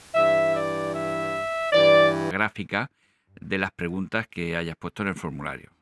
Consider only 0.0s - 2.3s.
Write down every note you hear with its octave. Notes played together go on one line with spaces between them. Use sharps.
G2 E3 E5
D5
E5
G2 E3 D5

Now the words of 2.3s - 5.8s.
gráfica de las preguntas que hayas puesto en el formulario.